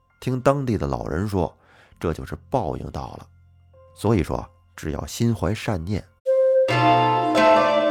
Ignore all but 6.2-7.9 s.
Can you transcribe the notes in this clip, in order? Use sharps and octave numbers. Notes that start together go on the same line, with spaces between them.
C5
B2 D#4 F4 A4
A3 C5 E5
D5